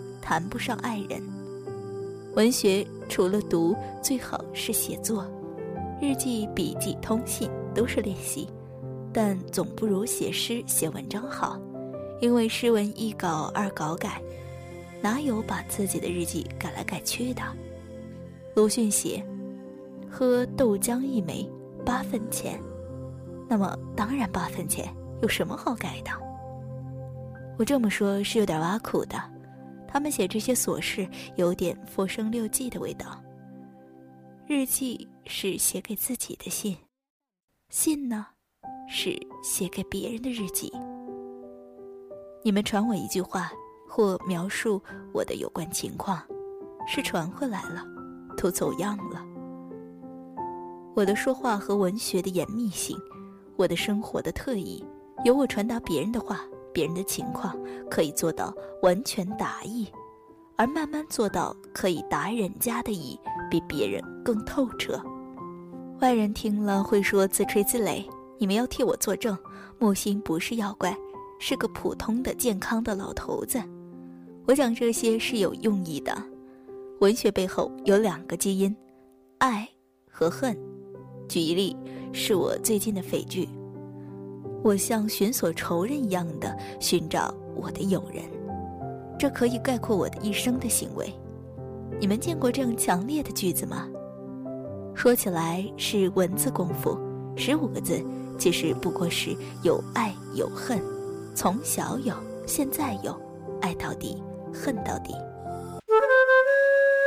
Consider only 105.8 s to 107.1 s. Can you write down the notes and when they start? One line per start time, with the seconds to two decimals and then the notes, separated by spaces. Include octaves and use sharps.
105.89 A4
106.01 C#5
106.08 C5
106.27 C5
106.45 C#5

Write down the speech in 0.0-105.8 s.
谈不上爱人。文学除了读，最好是写作，日记、笔记、通信都是练习，但总不如写诗、写文章好，因为诗文一稿二稿改。哪有把自己的日记改来改去的？鲁迅写：“喝豆浆一枚八分钱。”那么当然八分钱，有什么好改的？我这么说，是有点挖苦的。他们写这些琐事，有点《佛生六记》的味道。日记是写给自己的信，信呢，是写给别人的日记。你们传我一句话。或描述我的有关情况，是传回来了，都走样了。我的说话和文学的严密性，我的生活的特异，由我传达别人的话，别人的情况，可以做到完全达意，而慢慢做到可以达人家的意，比别人更透彻。外人听了会说自吹自擂，你们要替我作证，木心不是妖怪，是个普通的健康的老头子。我讲这些是有用意的，文学背后有两个基因，爱和恨。举一例，是我最近的匪剧，我像寻索仇人一样的寻找我的友人，这可以概括我的一生的行为。你们见过这样强烈的句子吗？说起来是文字功夫，十五个字，其实不过是有爱有恨，从小有，现在有，爱到底。恨到底。